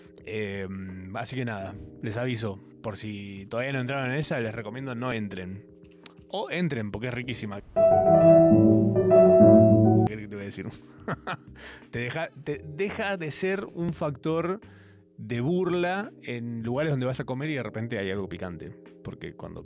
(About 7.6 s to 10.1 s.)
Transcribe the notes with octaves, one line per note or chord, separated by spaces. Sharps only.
G3 E5
G3 F#5
E3 E5
D5
E3 E5
E3
A2
G3
G3
F#3 D5
F#3 E5
F#3 E5
A2
A2
A2
F#3 F#5